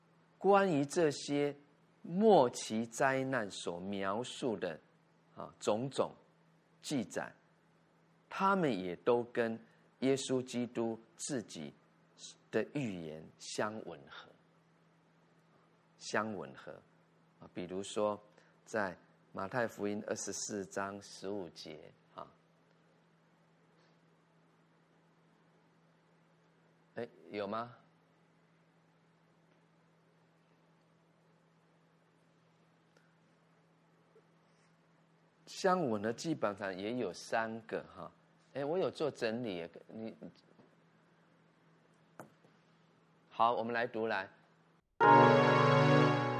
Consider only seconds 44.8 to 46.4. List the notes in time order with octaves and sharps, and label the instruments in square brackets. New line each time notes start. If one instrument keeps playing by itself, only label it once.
[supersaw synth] B2 D3 C#5 [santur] G#3 A#4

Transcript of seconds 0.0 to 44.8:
关于这些末期灾难所描述的啊种种记载，他们也都跟耶稣基督自己的预言相吻合。相吻合啊，比如说在马太福音二十四章十五节啊，哎，有吗？相吻的基本上也有三个哈，哎，我有做整理，你好，我们来读来。